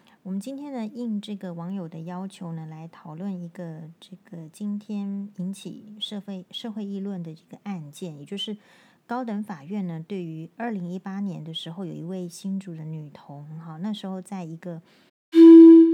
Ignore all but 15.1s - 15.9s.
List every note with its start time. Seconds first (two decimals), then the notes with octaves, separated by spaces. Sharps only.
15.34 E4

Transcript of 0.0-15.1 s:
我们今天呢，应这个网友的要求呢，来讨论一个这个今天引起社会社会议论的这个案件，也就是高等法院呢，对于二零一八年的时候，有一位新竹的女童，哈，那时候在一个